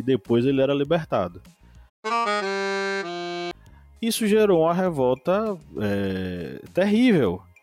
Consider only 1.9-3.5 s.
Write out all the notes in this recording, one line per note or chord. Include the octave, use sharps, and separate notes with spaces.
A3
A#3
G#3
G3
F3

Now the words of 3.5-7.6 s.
Isso gerou uma revolta é, terrível